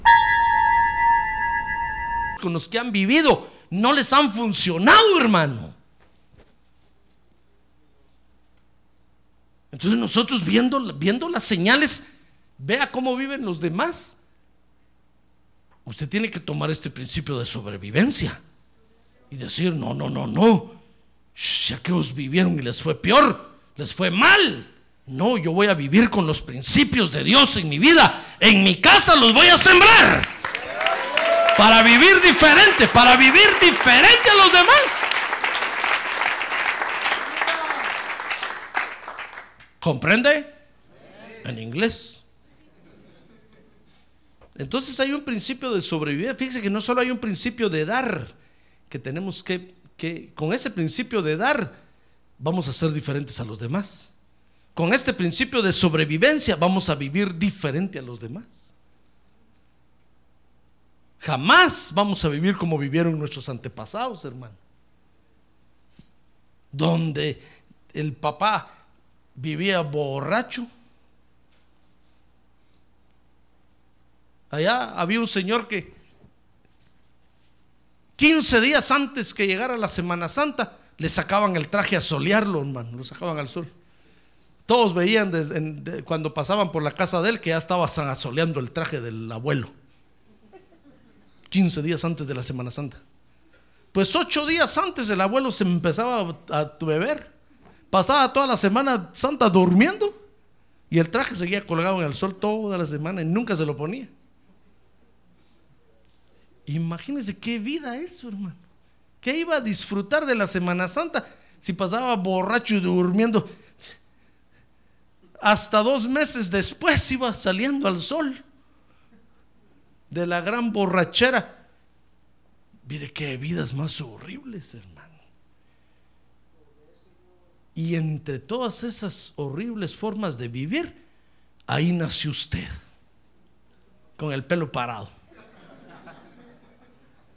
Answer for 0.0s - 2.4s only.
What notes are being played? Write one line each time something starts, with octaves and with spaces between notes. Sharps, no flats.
A5 A#5 G#6 A6 B6